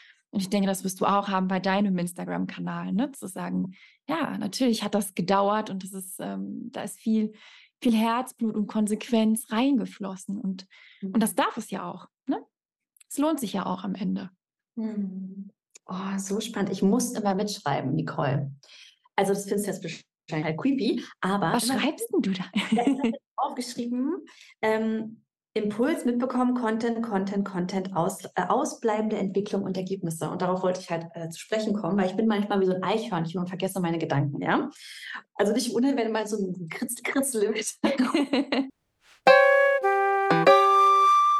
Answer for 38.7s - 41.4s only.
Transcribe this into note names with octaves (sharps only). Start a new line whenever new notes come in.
C5 C#5 G5
G4
E3
G4 C#5 G5 D6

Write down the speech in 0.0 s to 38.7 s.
Und ich denke, das wirst du auch haben bei deinem Instagram-Kanal, ne? Zu sagen, ja, natürlich hat das gedauert und das ist, ähm, da ist viel, viel Herzblut und Konsequenz reingeflossen. Und, mhm. und das darf es ja auch. Ne? Es lohnt sich ja auch am Ende. Mhm. Oh, so spannend. Ich muss immer mitschreiben, Nicole. Also das findest du jetzt wahrscheinlich halt creepy, aber... Was schreibst denn du da? aufgeschrieben, ähm, Impuls mitbekommen, Content, Content, Content, aus, äh, ausbleibende Entwicklung und Ergebnisse. Und darauf wollte ich halt äh, zu sprechen kommen, weil ich bin manchmal wie so ein Eichhörnchen und vergesse meine Gedanken, ja. Also nicht wundern, wenn mal so ein Kritzel, Kritzel mit.